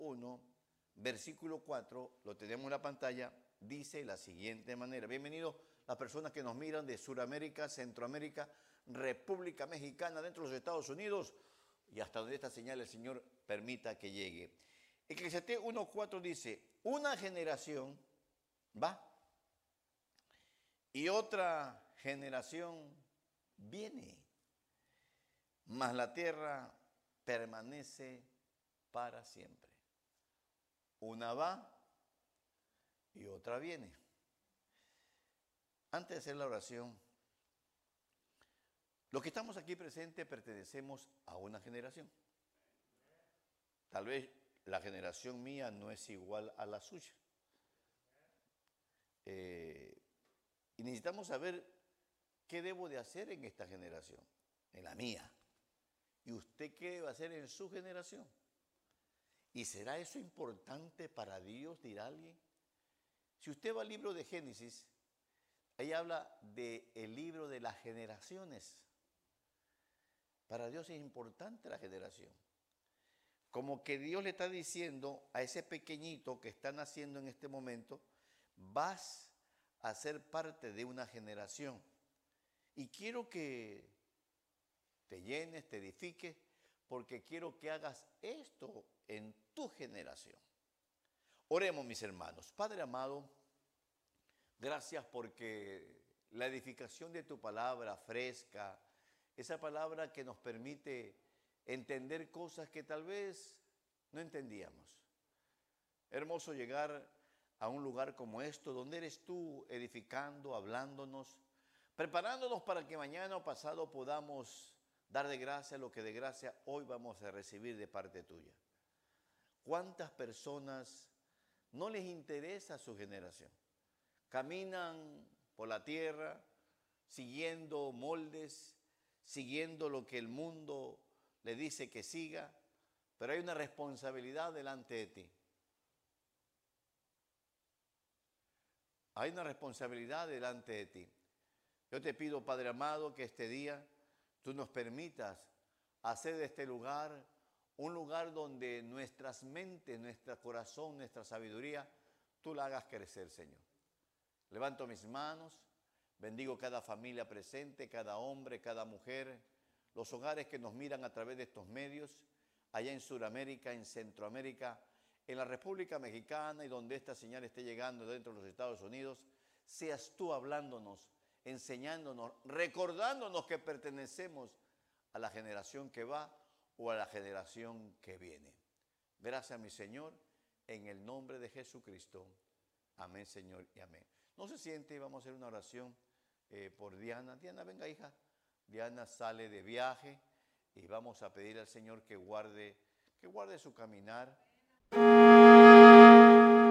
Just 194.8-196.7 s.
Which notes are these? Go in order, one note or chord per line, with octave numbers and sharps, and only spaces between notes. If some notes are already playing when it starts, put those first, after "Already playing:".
A#3 G#4